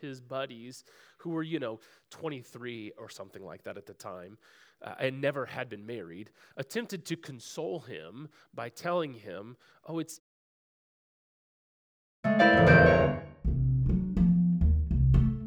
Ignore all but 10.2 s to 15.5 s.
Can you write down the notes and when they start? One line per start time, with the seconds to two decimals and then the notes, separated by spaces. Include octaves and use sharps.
12.24 G#3 A3
12.39 E4 A#4 C5 D5 F5
12.53 A1 F2
12.66 G1 E2 A#4 C5 G6 D7
12.86 C#5 A#5
13.45 A#1 C3
13.86 F#3 D4
14.17 F3 B3
14.61 D#2
14.91 C2
15.14 A3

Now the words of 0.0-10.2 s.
his buddies, who were, you know, 23 or something like that at the time, uh, and never had been married, attempted to console him by telling him, "Oh, it's